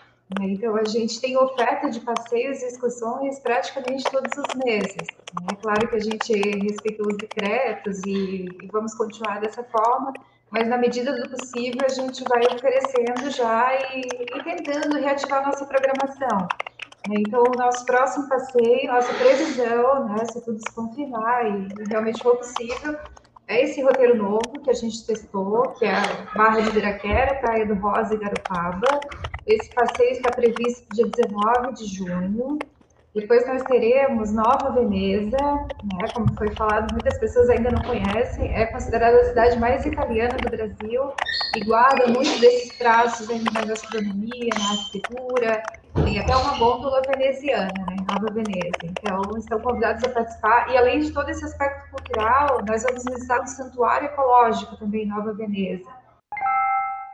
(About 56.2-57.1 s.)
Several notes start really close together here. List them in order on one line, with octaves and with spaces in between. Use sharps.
G#5 C7 G5 E6